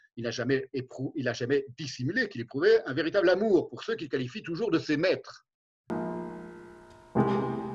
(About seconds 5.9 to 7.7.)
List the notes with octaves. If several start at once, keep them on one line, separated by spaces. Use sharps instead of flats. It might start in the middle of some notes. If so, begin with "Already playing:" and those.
Already playing: A#1 G#2 F3
C2 C3 E3 G#3